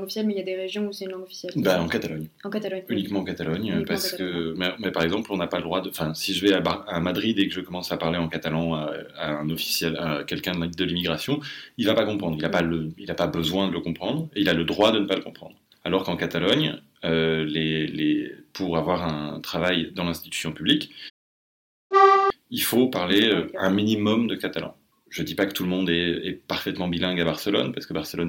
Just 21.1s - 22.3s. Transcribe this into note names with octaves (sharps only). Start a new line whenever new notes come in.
G4